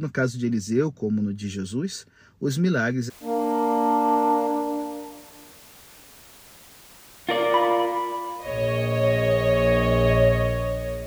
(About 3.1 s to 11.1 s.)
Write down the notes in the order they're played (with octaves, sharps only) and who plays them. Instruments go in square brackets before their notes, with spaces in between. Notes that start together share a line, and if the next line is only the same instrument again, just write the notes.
[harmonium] A#3 [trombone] D4
[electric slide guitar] F4 A#4 D5
[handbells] B5
[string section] A#1 C#5 D#5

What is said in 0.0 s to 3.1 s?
no caso de Eliseu como no de Jesus, os milagres